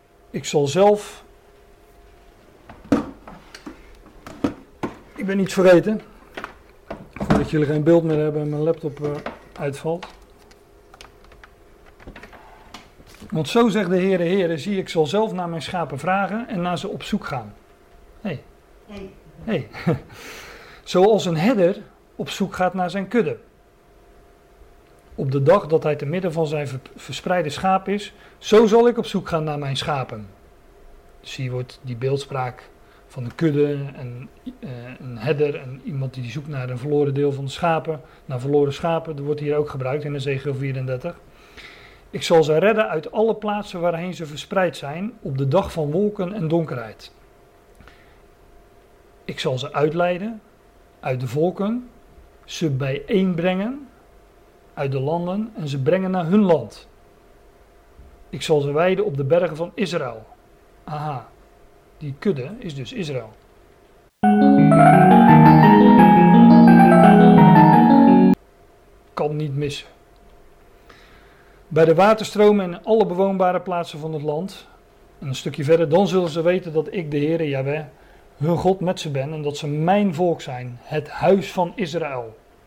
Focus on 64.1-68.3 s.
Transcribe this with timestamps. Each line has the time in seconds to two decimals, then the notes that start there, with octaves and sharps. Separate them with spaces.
64.23 G#3 F#5
64.41 C#4
64.58 D#3
64.71 E5
64.76 D#3 F5
64.86 F#5
64.93 F#3 G5
65.11 A#3 G#5
65.28 D#3 A5
65.45 D#4 A5
65.63 G#3 A#5
65.80 B3
65.98 F3 G#5
66.16 F3
66.34 A#3
66.50 D#4
66.67 F3 G5
66.79 G5
66.85 F3
66.91 E5
67.03 G#3 F#5
67.20 B3
67.37 D#3 A#5
67.55 D#4 A5
67.73 A#3 G#5
67.90 C#4
68.07 F#3